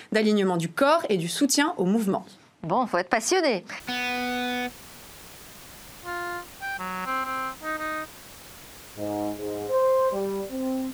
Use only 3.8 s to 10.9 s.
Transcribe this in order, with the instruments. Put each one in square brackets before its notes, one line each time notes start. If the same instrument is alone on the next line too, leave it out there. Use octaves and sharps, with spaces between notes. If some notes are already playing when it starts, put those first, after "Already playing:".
[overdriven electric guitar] B3
[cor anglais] F4
G5
F#3
C4
C4
D#4
D#4
[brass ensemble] G#2
G#2
C5
G3
C4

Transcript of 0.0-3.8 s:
d'alignement du corps et du soutien au mouvement. Bon, faut être passionné.